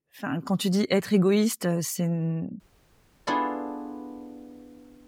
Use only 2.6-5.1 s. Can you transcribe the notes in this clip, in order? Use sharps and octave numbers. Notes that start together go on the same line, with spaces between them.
B3 D4 E4 F4 G#4 A4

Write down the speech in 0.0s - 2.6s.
enfin, quand tu dis être égoïste, c'est,